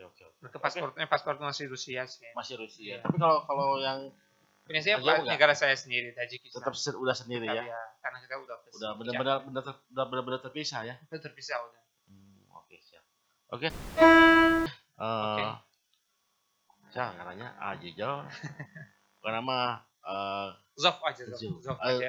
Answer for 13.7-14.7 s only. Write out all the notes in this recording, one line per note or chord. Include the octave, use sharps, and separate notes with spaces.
E4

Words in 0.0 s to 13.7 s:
oke oke. Mereka paspornya paspor masih Rusia sih. Masih Rusia. Iya. Tapi kalau kalau yang Punya saya Aja enggak? negara saya sendiri, Tajikistan. tetap se- udah sendiri ya. Iya, karena kita udah Udah benar-benar benar ter- udah benar-benar terpisah ya. Kita terpisah udah. Hmm, oke siap. Oke.